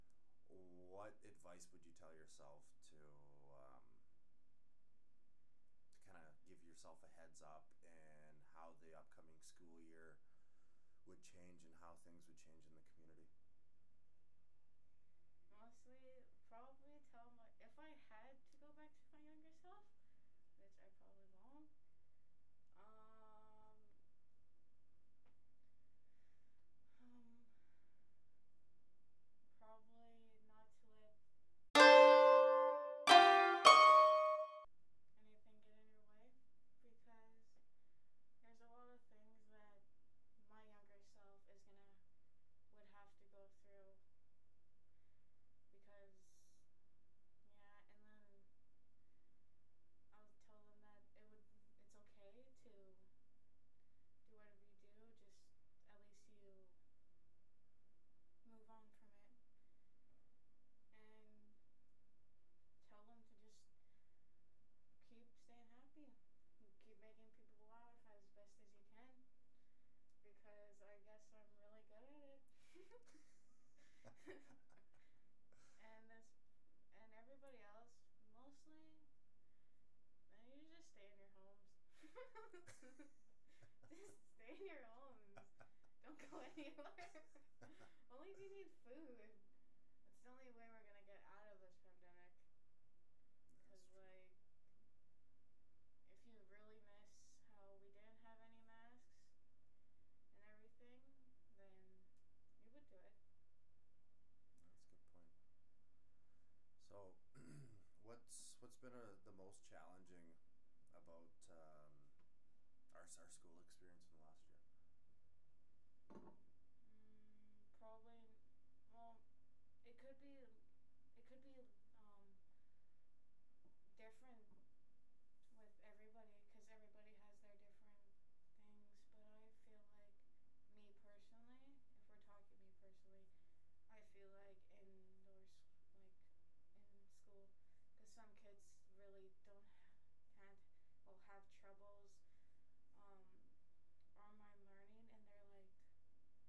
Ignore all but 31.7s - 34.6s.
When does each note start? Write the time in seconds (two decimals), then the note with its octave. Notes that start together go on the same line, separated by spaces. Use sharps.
31.75 D4 C5
33.07 F4 G4 D6
33.65 D#5 C#6